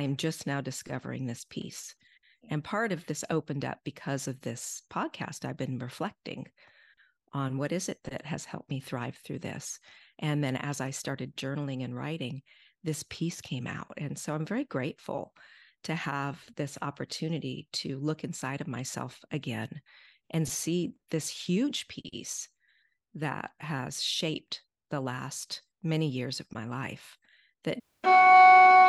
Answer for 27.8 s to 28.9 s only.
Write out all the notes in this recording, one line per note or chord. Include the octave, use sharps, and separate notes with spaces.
F#4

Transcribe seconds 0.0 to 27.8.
I am just now discovering this piece. And part of this opened up because of this podcast. I've been reflecting on what is it that has helped me thrive through this. And then as I started journaling and writing, this piece came out. And so I'm very grateful to have this opportunity to look inside of myself again and see this huge piece that has shaped the last many years of my life that